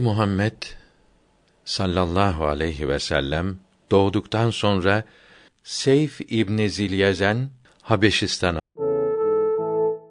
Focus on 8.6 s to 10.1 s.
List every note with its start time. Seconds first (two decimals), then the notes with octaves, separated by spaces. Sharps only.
8.77 E2 C#3 E3 A4
9.15 G#2 E3 A4
9.55 A2 E3 A4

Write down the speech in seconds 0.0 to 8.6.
Muhammed sallallahu aleyhi ve sellem doğduktan sonra Seyf İbni Zilyezen Habeşistan'a